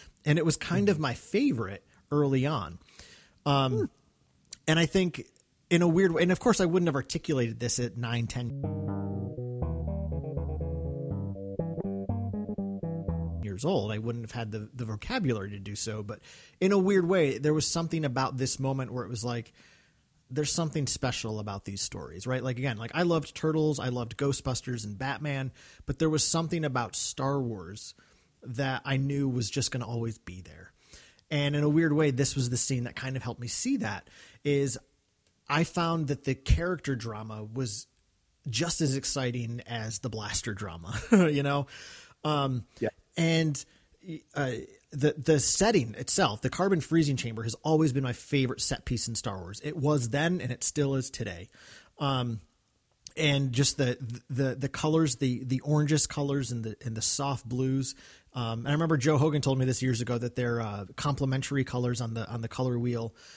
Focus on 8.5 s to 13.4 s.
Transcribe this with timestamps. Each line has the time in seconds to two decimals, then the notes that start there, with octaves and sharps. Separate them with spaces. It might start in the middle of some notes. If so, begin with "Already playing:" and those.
Already playing: C#3
8.63 G2 D#3
8.87 G2
9.13 B2
9.37 B2
9.61 D#2 E3
9.87 D#2 G3
10.11 C#3 E3
10.24 D#3
10.36 D#2 E3
10.49 D#3
10.60 C#3 E3
10.85 C#3
11.10 G2
11.35 G2
11.59 G2 E3
11.77 E3
11.84 G2 G3
12.09 G2 A#3
12.33 G2 G#3
12.49 G#3
12.58 G2 G3
12.83 G2 E3
13.08 E2 E3